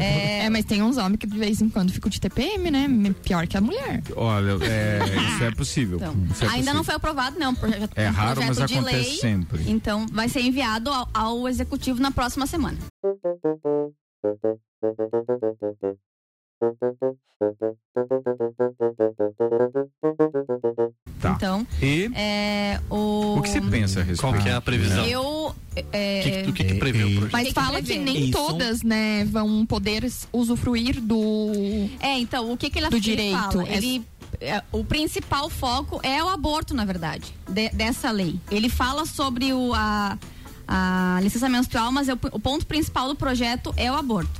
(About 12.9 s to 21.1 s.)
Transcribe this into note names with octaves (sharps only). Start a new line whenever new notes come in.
G3
F3
D#3
D3
G#2
A2
A2
A2
A#2
B2
A2
G#2
G2
A#2
B2
C3
G#2
A2
B2
C3
B2
A#2
B2
A#2
A2
G#2
A#2
A#2
B2
C#3
D#3
D#3
C#3
B2
A#2
A#2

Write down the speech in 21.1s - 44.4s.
Tá. Então, E é, o. o que você pensa a respeito? Qual que é a previsão? Eu. É, O que, o que, que prevê o projeto? Mas fala que nem Isso. todas, né, vão poder usufruir do. É, então, o que, que ele, Do ele direito, fala? é- Ele, é, o principal foco é o aborto, na verdade, de- dessa lei. Ele fala sobre o, a, a licença menstrual, mas é o, o ponto principal do projeto é o aborto.